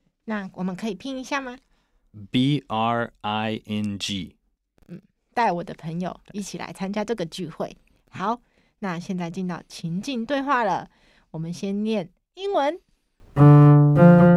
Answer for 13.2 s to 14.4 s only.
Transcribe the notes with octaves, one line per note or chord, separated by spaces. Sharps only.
D3
F3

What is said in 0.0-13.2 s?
那我们可以拼一下吗？B R I N G。嗯，带我的朋友一起来参加这个聚会。好，那现在进到情境对话了。我们先念英文。